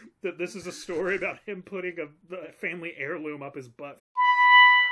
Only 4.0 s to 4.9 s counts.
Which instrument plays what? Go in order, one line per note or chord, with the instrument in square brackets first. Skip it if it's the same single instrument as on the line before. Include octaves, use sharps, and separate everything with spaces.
[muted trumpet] B5